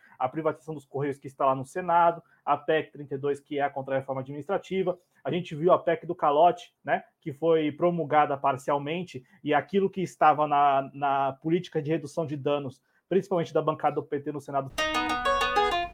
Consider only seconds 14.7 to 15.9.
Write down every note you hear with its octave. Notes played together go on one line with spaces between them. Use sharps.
D#4
B3
B3
C#5
B3
G#4
F4